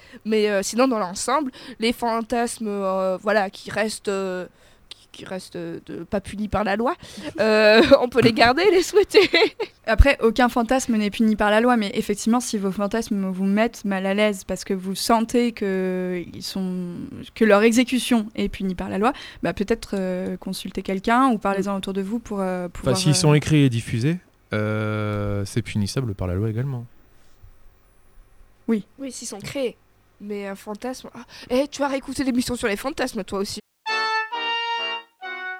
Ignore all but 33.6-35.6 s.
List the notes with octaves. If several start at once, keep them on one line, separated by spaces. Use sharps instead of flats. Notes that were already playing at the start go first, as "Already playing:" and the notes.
A#3 D4 F#4 A4 A5
B3 D#4 G4 A#4 A#5
A3 C#4 E4 G4
C4 F4 F#4 F#5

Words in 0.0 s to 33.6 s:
Mais euh, sinon, dans l'ensemble, les fantasmes, euh, voilà, qui restent, euh, qui, restent euh, de, pas punis par la loi, euh, on peut les garder, les souhaiter. Après, aucun fantasme n'est puni par la loi, mais effectivement, si vos fantasmes vous mettent mal à l'aise parce que vous sentez que, ils sont... que leur exécution est punie par la loi, bah, peut-être euh, consulter quelqu'un ou parlez-en autour de vous pour euh, pouvoir... Enfin, s'ils euh, sont écrits et diffusés, euh, c'est punissable par la loi également. Oui, s'ils sont créés. Mais un fantasme. Ah, eh, tu vas réécouter l'émission sur les fantasmes, toi aussi.